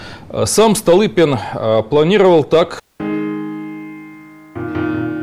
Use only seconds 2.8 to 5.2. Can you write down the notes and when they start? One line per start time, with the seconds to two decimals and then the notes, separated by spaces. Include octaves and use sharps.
3.00 D#3 G#3
4.55 A#2 D#3
4.75 A#2 D#3
4.94 A#2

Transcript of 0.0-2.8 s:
Э, сам Столыпин э, планировал так,